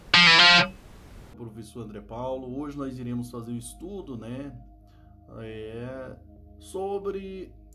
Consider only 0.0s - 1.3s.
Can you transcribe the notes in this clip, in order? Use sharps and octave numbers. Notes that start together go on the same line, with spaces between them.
F3
E3
F3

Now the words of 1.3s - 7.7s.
professor André Paulo. Hoje nós iremos fazer um estudo, né, é, sobre